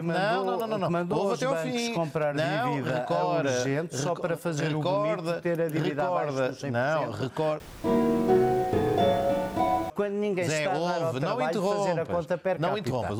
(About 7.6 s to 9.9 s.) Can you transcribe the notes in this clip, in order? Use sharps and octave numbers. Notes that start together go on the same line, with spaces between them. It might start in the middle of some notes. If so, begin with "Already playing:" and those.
D#3 F#3 A#3 E4
C3 F#4 C5
B2 D#3 F4 G#4 A4
F#3 D4 E5 F5
D4
E4 F#5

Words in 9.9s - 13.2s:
Quando ninguém Zé, está houve, a dar ao não de fazer a conta per capita. Não interrompas.